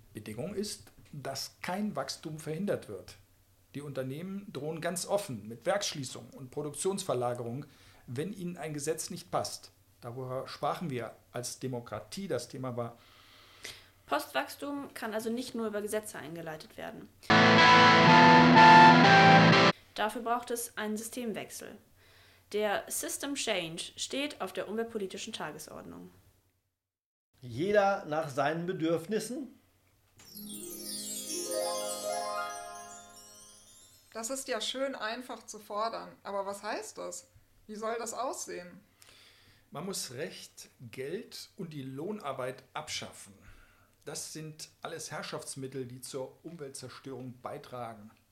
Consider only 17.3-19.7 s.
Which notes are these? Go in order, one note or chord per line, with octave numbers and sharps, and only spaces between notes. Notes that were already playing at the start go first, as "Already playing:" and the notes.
Already playing: A2 E3 B3
A2 E3 B3 E4 B4
E3 B3 F4 A5
E3 B3 F4 A5
A2 E3 G3 C4 G4 G5
A2 E3 G3 C4 G4